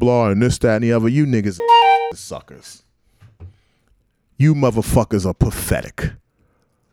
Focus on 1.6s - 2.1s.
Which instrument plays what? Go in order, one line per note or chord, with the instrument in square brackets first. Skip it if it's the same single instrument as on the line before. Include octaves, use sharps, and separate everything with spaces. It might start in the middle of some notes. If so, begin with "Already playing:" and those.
Already playing: [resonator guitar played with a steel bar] A#4
[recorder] A#5
G5